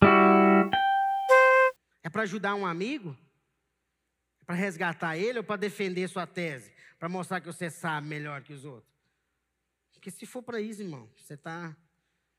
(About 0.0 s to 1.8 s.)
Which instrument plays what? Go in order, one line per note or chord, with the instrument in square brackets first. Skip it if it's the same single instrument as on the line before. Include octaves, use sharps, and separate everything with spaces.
[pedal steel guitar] G3 E4 F#4
G5
[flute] C5